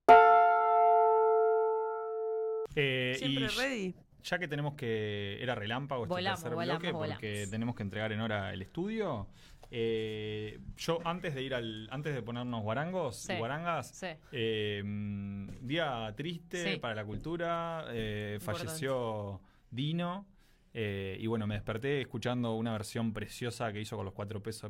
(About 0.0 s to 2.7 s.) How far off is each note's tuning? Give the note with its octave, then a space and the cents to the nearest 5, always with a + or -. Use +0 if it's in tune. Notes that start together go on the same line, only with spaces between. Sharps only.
A4 +5 F5 +0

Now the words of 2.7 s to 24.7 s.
Eh, Siempre y ready. Ya que tenemos que. Era relámpago este Volamos, tercer volamos, bloque porque tenemos que entregar en hora el estudio. eh, yo antes de ir al. Antes de ponernos guarangos Sí, y guarangas. sí. eh, día triste Sí. para la cultura. eh, falleció Dino. y bueno, me desperté escuchando una versión preciosa que hizo con los cuatro pesos de